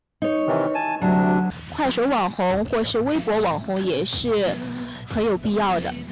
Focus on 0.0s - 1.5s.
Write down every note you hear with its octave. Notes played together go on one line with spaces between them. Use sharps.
D#4 C#5
C3 D#3 E3
G#5 A5
D2 C3 F#3 D4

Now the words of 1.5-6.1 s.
快手网红或是微博网红也是很有必要的，